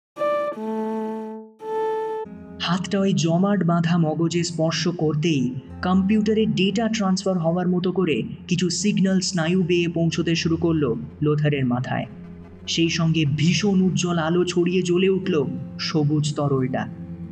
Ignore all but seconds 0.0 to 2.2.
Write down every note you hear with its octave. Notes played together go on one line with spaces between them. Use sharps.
D5
A3
A4